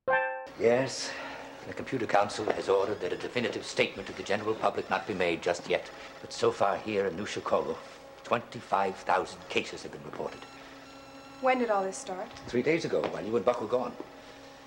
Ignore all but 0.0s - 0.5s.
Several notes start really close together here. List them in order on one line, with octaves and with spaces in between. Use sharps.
C5 G5 A5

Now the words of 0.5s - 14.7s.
Yes. The Computer Council has ordered that a definitive statement to the general public not be made just yet. But so far here in New Chicago, 25,000 cases have been reported. When did all this start? Three days ago, while you and Buck were gone.